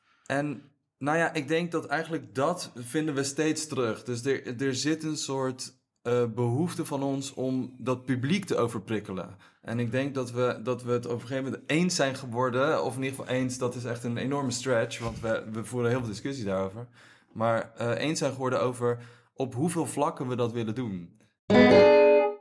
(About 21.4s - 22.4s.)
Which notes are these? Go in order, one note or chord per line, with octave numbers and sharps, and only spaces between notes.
G#3 B3
D4 G#4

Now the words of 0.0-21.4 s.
En nou ja, ik denk dat eigenlijk dat vinden we steeds terug. Dus er, er zit een soort uh, behoefte van ons om dat publiek te overprikkelen. En ik denk dat we, dat we het op een gegeven moment eens zijn geworden, of in ieder geval eens, dat is echt een enorme stretch, want we, we voeren heel veel discussie daarover. Maar uh, eens zijn geworden over op hoeveel vlakken we dat willen doen.